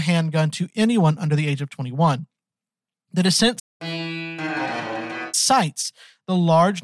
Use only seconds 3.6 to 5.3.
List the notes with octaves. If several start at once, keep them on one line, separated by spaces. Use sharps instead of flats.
E3
D#3
D3
C3
A#2
A2
A#2
B2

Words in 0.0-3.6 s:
handgun to anyone under the age of 21. The dissent